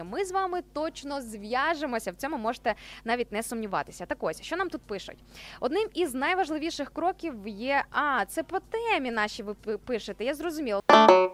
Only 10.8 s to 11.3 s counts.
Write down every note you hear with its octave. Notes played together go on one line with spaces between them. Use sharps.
A3 D4
F#3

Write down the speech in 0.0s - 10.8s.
Ми з вами точно зв'яжемося. В цьому можете навіть не сумніватися. Так ось, що нам тут пишуть? Одним із найважливіших кроків є. А, це по темі наші ви пишете. Я зрозуміла.